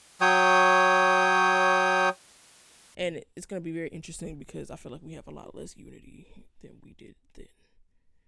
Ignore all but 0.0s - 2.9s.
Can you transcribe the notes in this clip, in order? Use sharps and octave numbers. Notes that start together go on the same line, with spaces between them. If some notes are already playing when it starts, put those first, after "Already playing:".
F#3 C#5 G5 D#6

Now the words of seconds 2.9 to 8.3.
and it's gonna be very interesting because I feel like we have a lot less unity than we did then.